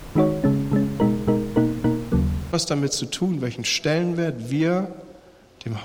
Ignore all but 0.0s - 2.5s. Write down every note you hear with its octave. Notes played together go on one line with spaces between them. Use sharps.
D#3 G#3 D#4 F#4 C#5
C#3 G#3 C#4
C#3 G#3 C#4
B2 G#3 D#4 A#4
B2 G#3 D#4 A#4
B2 A#3 D#4 A#4
B2 A#3 D#4 A#4
D#2 C#3 F#3 A#3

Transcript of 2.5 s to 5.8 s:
was damit zu tun, welchen Stellenwert wir dem